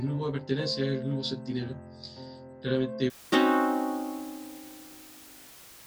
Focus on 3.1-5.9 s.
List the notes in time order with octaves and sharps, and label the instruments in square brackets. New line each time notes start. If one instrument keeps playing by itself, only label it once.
[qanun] C4 C#4 D#4 F#4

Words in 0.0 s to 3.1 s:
grupo de pertenencia es el grupo Centinela. Claramente